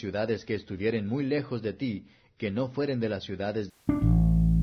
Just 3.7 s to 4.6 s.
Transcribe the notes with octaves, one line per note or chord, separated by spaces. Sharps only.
D4
A1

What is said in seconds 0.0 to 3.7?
ciudades que estuvieren muy lejos de ti, que no fueren de las ciudades